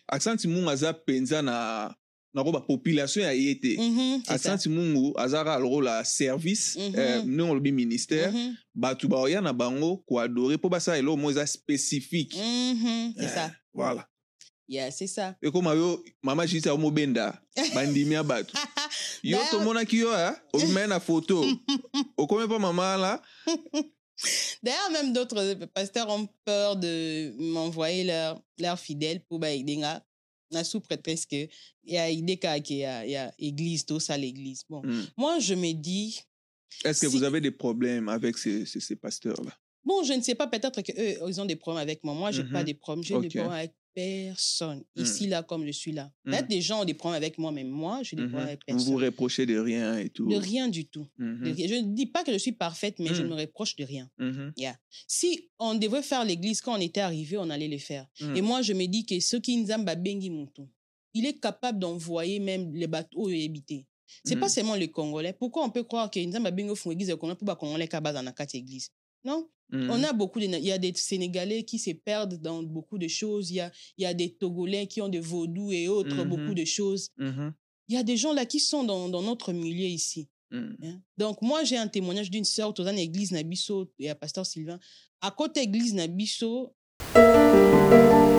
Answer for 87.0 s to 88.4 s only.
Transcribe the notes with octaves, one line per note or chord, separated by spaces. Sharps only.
A#3 E5
D4
G3
D3
A#3 E5
D4 A5